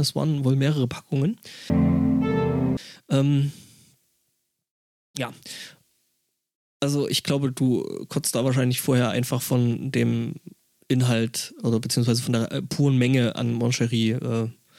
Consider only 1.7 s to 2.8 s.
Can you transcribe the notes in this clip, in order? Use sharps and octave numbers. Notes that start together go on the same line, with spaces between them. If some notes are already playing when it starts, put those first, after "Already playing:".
Already playing: F2 D3 A3 C4
E2 C3 G3 A#3 A4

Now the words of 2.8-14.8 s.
Ähm, ja. Also ich glaube, du kotzt da wahrscheinlich vorher einfach von dem Inhalt oder beziehungsweise von der äh, puren Menge an Mancherie, äh,